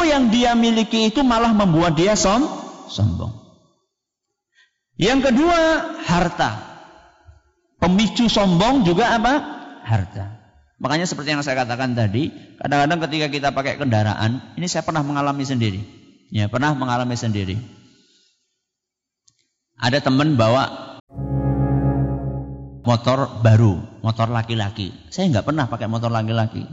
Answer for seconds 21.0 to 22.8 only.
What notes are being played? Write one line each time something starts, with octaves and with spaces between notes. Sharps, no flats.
C2 C#3